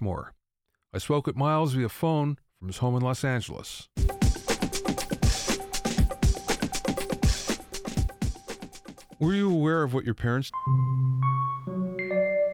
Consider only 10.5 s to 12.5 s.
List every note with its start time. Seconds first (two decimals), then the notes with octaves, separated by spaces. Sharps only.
10.54 C6
10.67 C3
11.23 C#6
11.67 F#3
11.99 C7
12.11 D5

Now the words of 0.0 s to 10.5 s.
more. I spoke with Miles via phone from his home in Los Angeles. Were you aware of what your parents